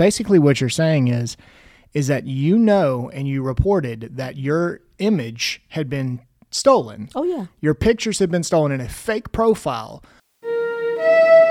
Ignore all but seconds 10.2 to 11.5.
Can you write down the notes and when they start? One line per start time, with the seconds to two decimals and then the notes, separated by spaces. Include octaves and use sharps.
10.45 A#4
11.00 E5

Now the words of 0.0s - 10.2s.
Basically, what you're saying is, is that you know and you reported that your image had been stolen. Oh yeah, Your pictures had been stolen, and a fake profile